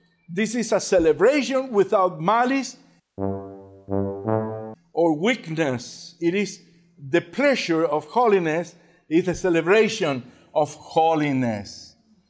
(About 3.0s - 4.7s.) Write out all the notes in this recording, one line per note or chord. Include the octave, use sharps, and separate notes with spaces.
G2
G2
A2